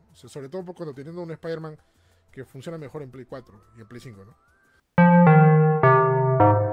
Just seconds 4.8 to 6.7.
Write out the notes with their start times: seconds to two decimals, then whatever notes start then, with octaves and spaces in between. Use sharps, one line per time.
4.98 F3
5.27 D#3
5.83 C3
6.40 G#2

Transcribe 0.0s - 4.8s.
O sea, sobre todo cuando teniendo un Spider-Man que funciona mejor en Play 4 y en Play 5, ¿no?